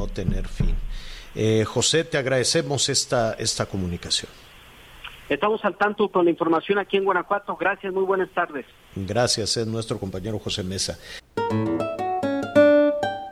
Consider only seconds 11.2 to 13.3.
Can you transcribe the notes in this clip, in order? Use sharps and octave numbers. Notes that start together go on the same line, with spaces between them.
A#4
A2
E2
E5
F#4
C#4
F5
D4
G5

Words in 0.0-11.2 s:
tener fin eh, José te agradecemos esta esta comunicación estamos al tanto con la información aquí en Guanajuato. Gracias muy buenas tardes. Gracias es nuestro compañero José Mesa.